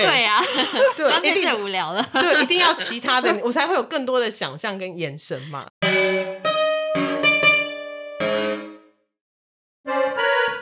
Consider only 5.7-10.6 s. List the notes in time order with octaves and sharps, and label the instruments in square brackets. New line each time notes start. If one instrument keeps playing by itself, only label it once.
[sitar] F#3
D#5
F#2
D5
D5
G#2
[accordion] C#4 C5 D5
A#4 B4 C#5 B5 F6 F#6